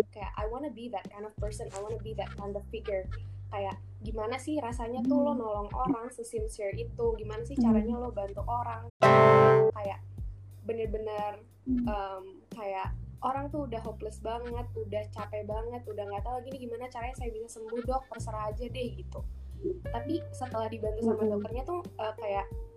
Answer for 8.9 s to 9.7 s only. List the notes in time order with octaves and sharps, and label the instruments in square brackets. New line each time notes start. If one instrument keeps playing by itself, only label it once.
[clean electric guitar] G#2 D5 E5 [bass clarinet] C3 [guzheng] G3 A3 D#4 [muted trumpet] C4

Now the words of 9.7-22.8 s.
Kayak bener-bener em, kayak orang tuh udah hopeless banget udah capek banget udah nggak tahu lagi nih gimana caranya saya bisa sembuh dok. Terserah aja deh gitu. Tapi setelah dibantu sama dokternya tuh eh, kayak